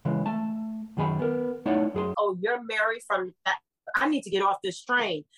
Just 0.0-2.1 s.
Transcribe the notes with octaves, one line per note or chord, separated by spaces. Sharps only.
C#3 E3 G#3
A3 A5
F#2 D#3 G#4 G#5 B5
B3 A#4
A3 D#4 E4 C#5 D5 F#5
F#2 G#4 A#4 C6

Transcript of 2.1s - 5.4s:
Oh, you're Mary from that. I need to get off this train.